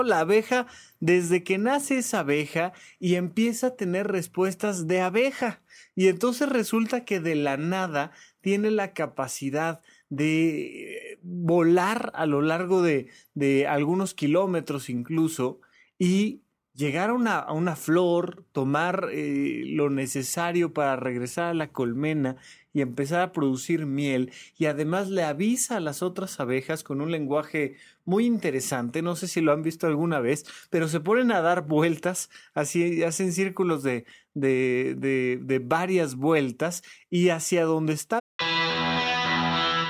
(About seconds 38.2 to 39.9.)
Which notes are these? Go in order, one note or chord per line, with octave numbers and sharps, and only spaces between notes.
E3 B4
E2
B3
E2
E3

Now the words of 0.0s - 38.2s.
La abeja, desde que nace esa abeja y empieza a tener respuestas de abeja. Y entonces resulta que de la nada tiene la capacidad de volar a lo largo de, de algunos kilómetros incluso y llegar a una, a una flor, tomar eh, lo necesario para regresar a la colmena y empezar a producir miel y además le avisa a las otras abejas con un lenguaje muy interesante, no sé si lo han visto alguna vez, pero se ponen a dar vueltas, así hacen círculos de, de, de, de varias vueltas y hacia donde está